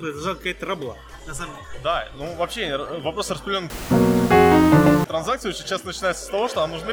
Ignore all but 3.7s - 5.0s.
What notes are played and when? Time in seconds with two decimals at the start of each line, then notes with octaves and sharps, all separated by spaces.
3.91 B2 F#3 A#3
4.30 F2 F#4 G#4
4.52 D#4
4.72 D3 F3 D4
4.86 D4